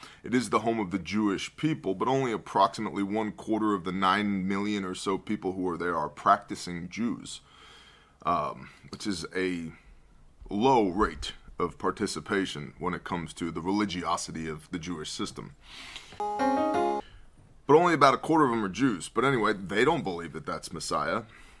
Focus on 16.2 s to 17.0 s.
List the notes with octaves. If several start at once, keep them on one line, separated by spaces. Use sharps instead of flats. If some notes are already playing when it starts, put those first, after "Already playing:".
Already playing: G#3 G#4
C4 C#4
D#4
G#3 F4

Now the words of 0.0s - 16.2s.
It is the home of the Jewish people, but only approximately one quarter of the nine million or so people who are there are practicing Jews, um, which is a low rate of participation when it comes to the religiosity of the Jewish system.